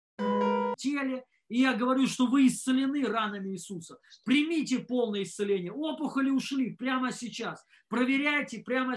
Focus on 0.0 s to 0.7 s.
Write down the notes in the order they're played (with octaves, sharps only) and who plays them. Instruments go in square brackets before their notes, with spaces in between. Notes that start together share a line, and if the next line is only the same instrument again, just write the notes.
[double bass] G#3 [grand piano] B4
[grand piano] A#4